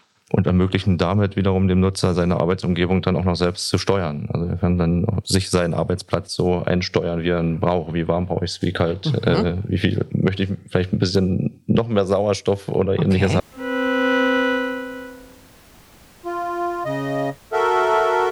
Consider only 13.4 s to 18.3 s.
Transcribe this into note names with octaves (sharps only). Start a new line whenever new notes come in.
C4 B4
F4
C#3 D#5
F#4 A4 A#4 E5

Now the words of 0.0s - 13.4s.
und ermöglichen damit wiederum dem Nutzer seine Arbeitsumgebung dann auch noch selbst zu steuern. Also er kann dann sich seinen Arbeitsplatz so einsteuern, wie er ihn braucht. Wie warm brauche ich es, wie kalt, mhm. äh, wie viel möchte ich vielleicht ein bisschen noch mehr Sauerstoff oder ähnliches okay.